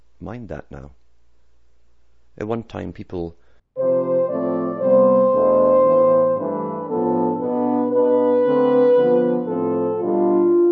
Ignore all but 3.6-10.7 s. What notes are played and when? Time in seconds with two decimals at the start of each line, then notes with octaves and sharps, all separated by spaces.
3.77 C3 F3 C4 C5
4.28 A2 F3 A3 C4 D5
4.81 C3 G3 B3 C5
5.32 E2 B2 A3 D4
5.84 A2 E3 B3
6.36 G2 E3 A3 D4 B4
6.88 A2 F3 B3 D4 A4
7.40 B2 B3 D4 B4
7.91 B2 B3 D4 B4
8.45 D3 A3 C4
8.96 D3 F3 B3
9.47 A2 F3 C4 A4
9.99 B2 G3 D4 F4